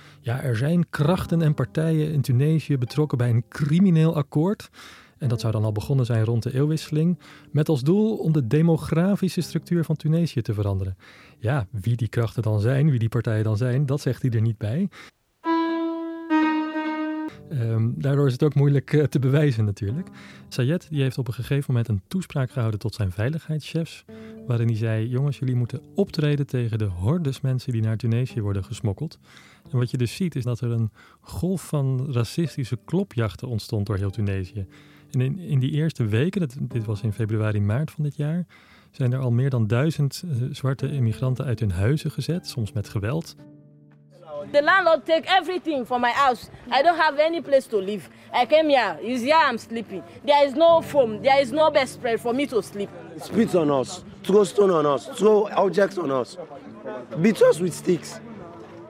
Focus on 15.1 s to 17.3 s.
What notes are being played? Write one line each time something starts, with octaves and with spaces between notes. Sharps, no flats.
E4
D#4
D#4